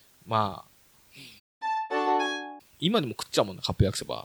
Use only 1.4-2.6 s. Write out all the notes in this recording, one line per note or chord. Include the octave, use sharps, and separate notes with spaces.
A5
D4 F#4 A4 A5
G#5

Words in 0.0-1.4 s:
まあ、